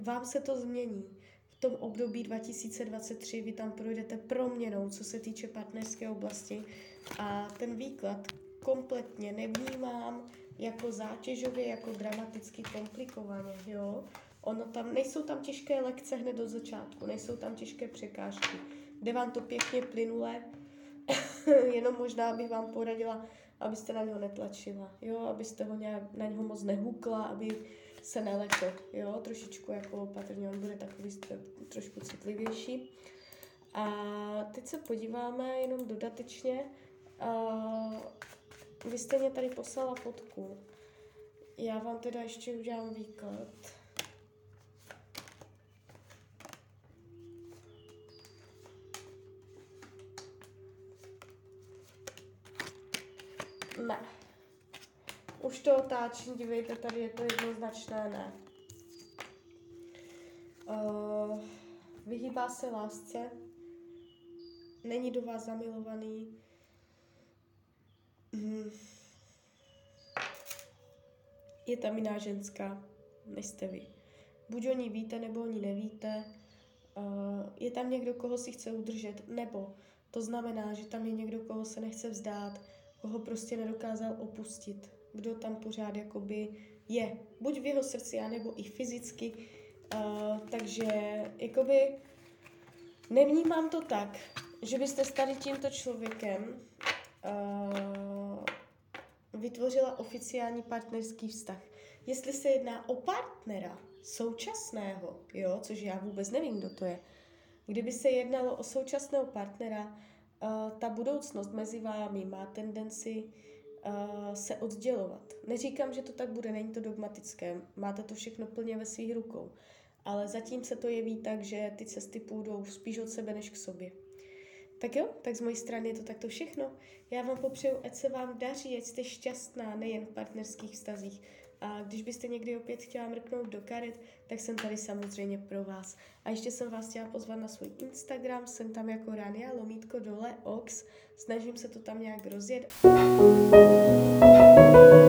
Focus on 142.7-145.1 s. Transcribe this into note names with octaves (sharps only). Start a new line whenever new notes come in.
B2 F#4
G#3
G#3 D#5
B2
B3 E5
E5
D#3 C#5
B4
D#3 C#5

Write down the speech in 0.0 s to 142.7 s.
vám se to změní. Tom období 2023 vy tam projdete proměnou, co se týče partnerské oblasti a ten výklad kompletně nevnímám jako zátěžově, jako dramaticky komplikovaně, jo. Ono tam, nejsou tam těžké lekce hned od začátku, nejsou tam těžké překážky. Jde vám to pěkně plynule, jenom možná bych vám poradila, abyste na něho netlačila, jo, abyste ho nějak na něho moc nehukla, aby se nelekl, jo, trošičku jako opatrně, on bude takový trošku citlivější. A teď se podíváme jenom dodatečně. Uh, vy jste mě tady poslala fotku. Já vám teda ještě udělám výklad. Ne. Už to otáčím, dívejte, tady je to jednoznačné ne. Uh, vyhýbá se lásce, není do vás zamilovaný. Mm. Je tam jiná ženská, než jste vy. Buď o ní víte, nebo o ní nevíte. Uh, je tam někdo, koho si chce udržet, nebo to znamená, že tam je někdo, koho se nechce vzdát, koho prostě nedokázal opustit, kdo tam pořád jakoby je, buď v jeho srdci, nebo i fyzicky. Uh, takže jakoby nevnímám to tak, že byste s tady tímto člověkem uh, vytvořila oficiální partnerský vztah. Jestli se jedná o partnera současného, jo, což já vůbec nevím, kdo to je, kdyby se jednalo o současného partnera, uh, ta budoucnost mezi vámi má tendenci se oddělovat. Neříkám, že to tak bude, není to dogmatické, máte to všechno plně ve svých rukou, ale zatím se to jeví tak, že ty cesty půjdou spíš od sebe než k sobě. Tak jo, tak z mojí strany je to takto všechno. Já vám popřeju, ať se vám daří, ať jste šťastná, nejen v partnerských vztazích. A když byste někdy opět chtěla mrknout do karet, tak jsem tady samozřejmě pro vás. A ještě jsem vás chtěla pozvat na svůj Instagram, jsem tam jako Rania, lomítko dole, ox. Snažím se to tam nějak rozjet